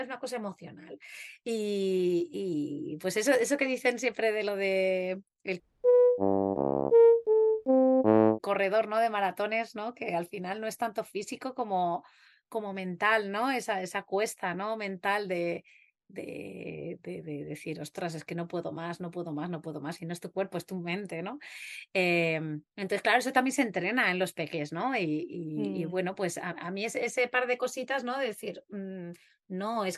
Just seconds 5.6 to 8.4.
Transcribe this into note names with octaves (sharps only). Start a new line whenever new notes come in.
B4
G2
C#2
A#4
A4
C4
A2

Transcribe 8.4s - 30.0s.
corredor, ¿no? De maratones, ¿no? Que al final no es tanto físico como, como mental, ¿no? Esa, esa cuesta, ¿no? Mental de, de, de, de decir, ostras, es que no puedo más, no puedo más, no puedo más. Y no es tu cuerpo, es tu mente, ¿no? Eh, entonces, claro, eso también se entrena en los peques, ¿no? Y, y, bueno, pues a, a, mí ese, ese, par de cositas, ¿no? De decir, mmm, no, es